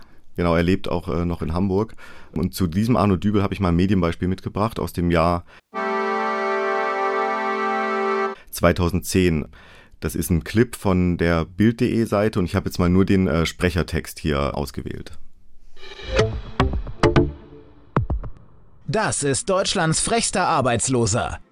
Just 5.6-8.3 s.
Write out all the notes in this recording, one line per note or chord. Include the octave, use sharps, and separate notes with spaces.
G3 A3 C4 G4 A4